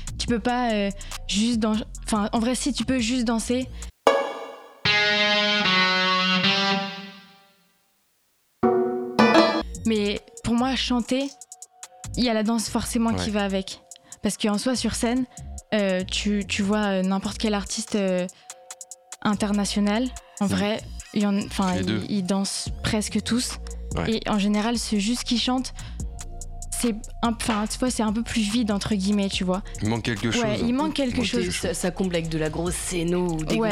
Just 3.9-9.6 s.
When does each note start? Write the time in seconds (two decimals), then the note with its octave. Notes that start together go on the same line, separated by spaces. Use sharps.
4.07 C#5
4.86 G#3
5.65 F#3
6.44 G3
8.63 A#3 B3 F#4
9.19 A3 A#3 B4 D5
9.34 E4 D5